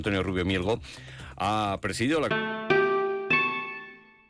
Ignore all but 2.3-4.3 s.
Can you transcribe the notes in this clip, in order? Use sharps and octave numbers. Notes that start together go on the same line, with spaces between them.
A3
G4
A5 C#6